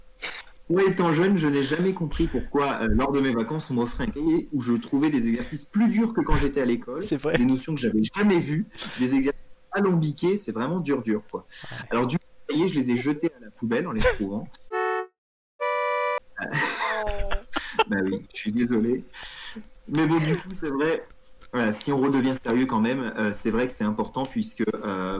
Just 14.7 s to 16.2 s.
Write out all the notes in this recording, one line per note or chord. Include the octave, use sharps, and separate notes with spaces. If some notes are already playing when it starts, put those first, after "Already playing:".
F#4 A4
B4 D5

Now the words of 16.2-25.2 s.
Euh, bah oui, je suis désolé. Mais bon, du coup, c'est vrai. Voilà, si on redevient sérieux quand même, euh, c'est vrai que c'est important puisque euh,